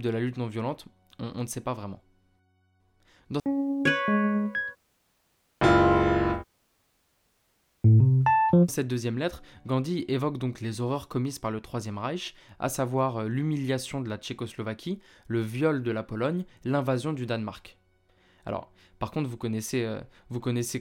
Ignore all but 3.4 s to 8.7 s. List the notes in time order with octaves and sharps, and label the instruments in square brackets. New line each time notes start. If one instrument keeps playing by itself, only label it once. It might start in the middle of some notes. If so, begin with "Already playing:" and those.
[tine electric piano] C#4
[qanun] B4 C#5
[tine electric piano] G#3
G#6
[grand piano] F#1 C#2 E4 F4
[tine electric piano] A2
C3
A5
F3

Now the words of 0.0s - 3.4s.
de la lutte non violente on ne sait pas vraiment. Dans